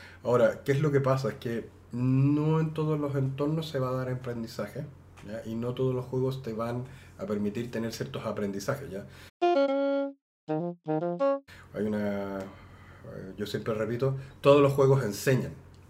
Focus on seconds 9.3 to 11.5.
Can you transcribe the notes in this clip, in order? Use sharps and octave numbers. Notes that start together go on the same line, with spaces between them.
F4
C#4
C#4
D#3
F3
D#3
F3
C#4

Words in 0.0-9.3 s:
Ahora, ¿qué es lo que pasa? Es que no en todos los entornos se va a dar aprendizaje ¿ya? y no todos los juegos te van a permitir tener ciertos aprendizajes. ¿ya?